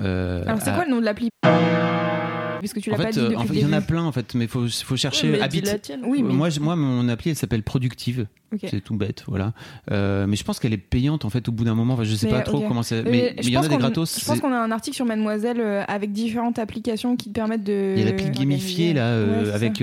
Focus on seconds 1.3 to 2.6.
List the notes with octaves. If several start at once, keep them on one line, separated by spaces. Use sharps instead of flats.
A#2 E3 F3 D#4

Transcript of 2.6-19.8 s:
Parce que tu l'as pas dit euh, depuis en fait, le il y en a plein en fait, mais faut faut chercher. Habit- la tienne. Oui, mais Moi, je- moi, mon appli, elle s'appelle Productive. C'est tout bête, voilà. Euh, mais je pense qu'elle est payante en fait au bout d'un moment. Enfin, je sais Mais, pas trop comment c'est. Mais il y en a des gratos. Je pense qu'on a un article sur Mademoiselle euh, avec différentes applications qui te permettent de. Il y a l'appli gamifiée là, euh, Ouais, avec.